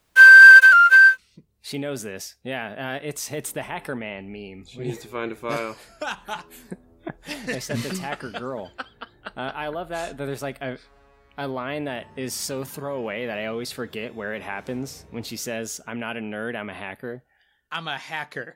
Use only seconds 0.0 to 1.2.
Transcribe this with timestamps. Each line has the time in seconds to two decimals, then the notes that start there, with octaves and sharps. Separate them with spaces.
0.17 G6
0.62 G6
0.73 F6
0.91 G6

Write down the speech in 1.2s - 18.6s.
She knows this. Yeah, uh, it's it's the Hacker Man meme. she needs to find a file. except it's hacker girl. Uh, I love that. that There's like a a line that is so throwaway that I always forget where it happens when she says, "I'm not a nerd, I'm a hacker." I'm a hacker.